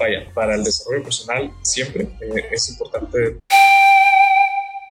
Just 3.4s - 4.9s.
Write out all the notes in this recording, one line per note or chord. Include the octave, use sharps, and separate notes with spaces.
G5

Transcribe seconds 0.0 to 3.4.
vaya, para el desarrollo personal siempre eh, es importante